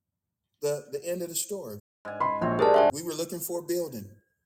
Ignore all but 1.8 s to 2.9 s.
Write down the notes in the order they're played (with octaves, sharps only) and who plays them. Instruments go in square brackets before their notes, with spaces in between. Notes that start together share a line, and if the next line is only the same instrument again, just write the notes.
[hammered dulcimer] G#2 G#5
[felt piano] B5 C6
[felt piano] A#1 [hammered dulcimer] C4 F#4 C#5
[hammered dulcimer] D4 [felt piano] G4 G#4 A#4 [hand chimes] C5 A5
[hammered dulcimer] G2 [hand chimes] E5 F#5 G#5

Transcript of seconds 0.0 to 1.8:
the, the end of the story.